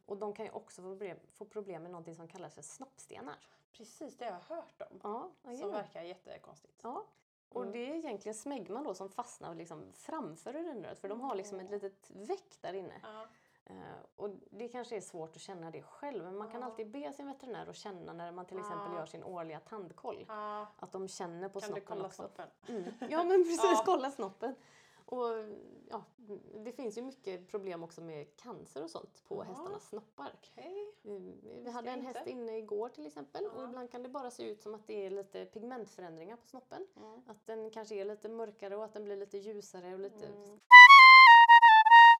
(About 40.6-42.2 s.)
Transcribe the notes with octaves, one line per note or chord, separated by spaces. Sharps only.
B5
C#6
C6
A#5
A#5
A#5
A5
A5
A#5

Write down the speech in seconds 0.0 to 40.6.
Och de kan ju också få problem, få problem med någonting som kallas för snoppstenar. Precis, det har jag hört om. Ja, Som jajamän. verkar jättekonstigt. Ja. Och Mm. det är egentligen smegma då som fastnar liksom framför urinröret för de har liksom ett litet väck där inne. Ja. Eh, och det kanske är svårt att känna det själv men man kan Ja. alltid be sin veterinär att känna när man till exempel Ja. gör sin årliga tandkoll. Ja. Att de känner på Kan du snoppen kolla också. snoppen? Mm. Ja men precis, kolla snoppen. Och ja, det finns ju mycket problem också med cancer och sånt på Ja. hästarnas snoppar. Okej. Vi, vi hade en häst inte. inne igår till exempel och Ja. ibland kan det bara se ut som att det är lite pigmentförändringar på snoppen. Mm. Att den kanske är lite mörkare och att den blir lite ljusare och lite, Mm.